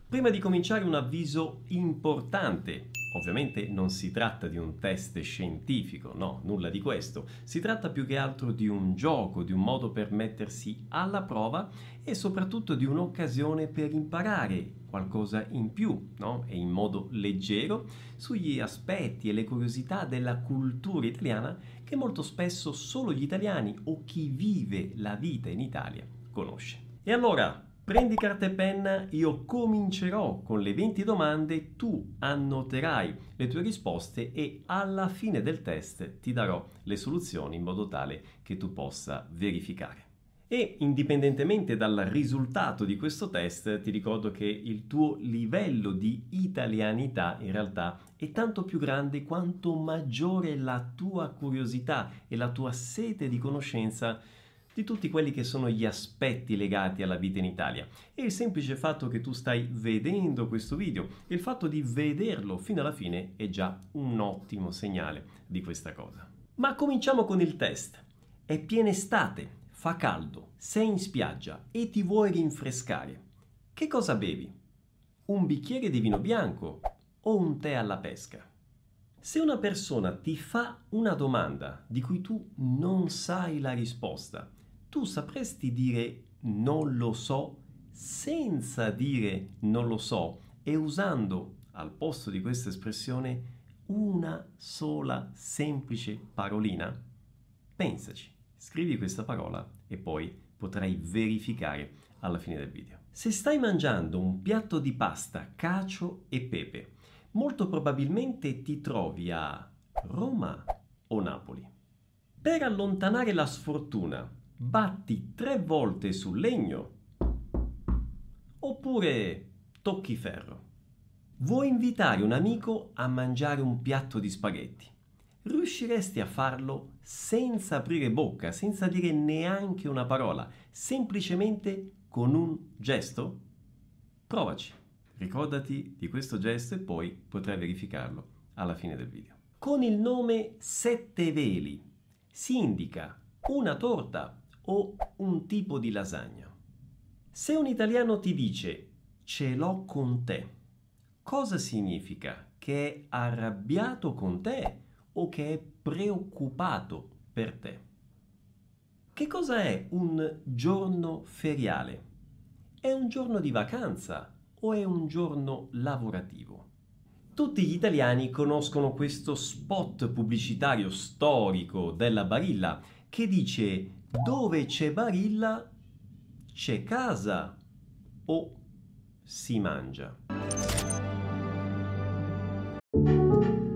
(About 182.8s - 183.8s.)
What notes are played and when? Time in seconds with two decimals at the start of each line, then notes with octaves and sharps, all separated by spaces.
182.94 D2 D3 A3 A4
183.06 F#4
183.17 F#4
183.29 B2 F#3 A3 G#4